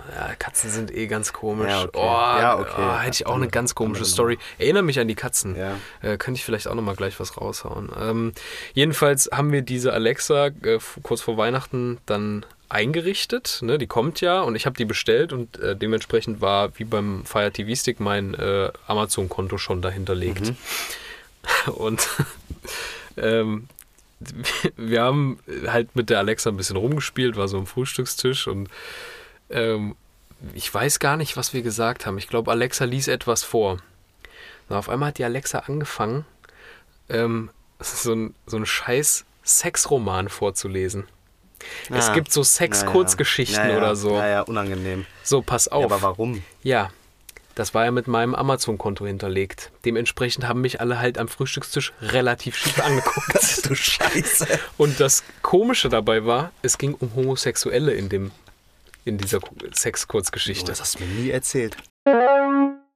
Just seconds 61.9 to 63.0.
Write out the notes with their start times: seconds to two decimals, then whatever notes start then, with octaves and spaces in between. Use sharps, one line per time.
62.06 C#4
62.13 A#3
62.20 B3
62.27 C#4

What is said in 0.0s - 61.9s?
Ja, Katzen sind eh ganz komisch. Ja, okay. Oh, Ja, okay. oh, hätte ich auch eine ganz komische Story. Erinnere mich an die Katzen. Ja. Äh, könnte ich vielleicht auch nochmal gleich was raushauen. Ähm, jedenfalls haben wir diese Alexa äh, kurz vor Weihnachten dann eingerichtet. Ne? Die kommt ja und ich habe die bestellt und äh, dementsprechend war wie beim Fire TV Stick mein äh, Amazon-Konto schon dahinterlegt. Und ähm, wir haben halt mit der Alexa ein bisschen rumgespielt, war so am Frühstückstisch und ähm, ich weiß gar nicht, was wir gesagt haben. Ich glaube, Alexa lies etwas vor. Und auf einmal hat die Alexa angefangen, ähm, so ein, so ein scheiß Sexroman vorzulesen. Es Ah, gibt so ja, Sex-Kurzgeschichten ja. Ja, ja. oder so. Ja, ja, unangenehm. So, pass auf. Ja, aber warum? Ja, das war ja mit meinem Amazon-Konto hinterlegt. Dementsprechend haben mich alle halt am Frühstückstisch relativ schief angeguckt. du Scheiße. Und das Komische dabei war, es ging um Homosexuelle in dem in dieser Ku- Sex-Kurzgeschichte. Das hast du mir nie erzählt.